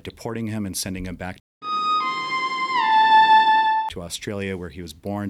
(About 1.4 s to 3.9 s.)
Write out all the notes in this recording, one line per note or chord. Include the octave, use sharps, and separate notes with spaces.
D#6
C6
A5